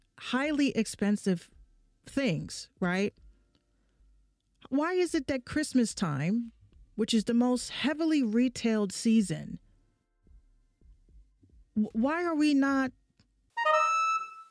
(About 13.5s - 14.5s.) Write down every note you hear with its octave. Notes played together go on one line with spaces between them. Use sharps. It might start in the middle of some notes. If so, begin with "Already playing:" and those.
A#5
D#5
E6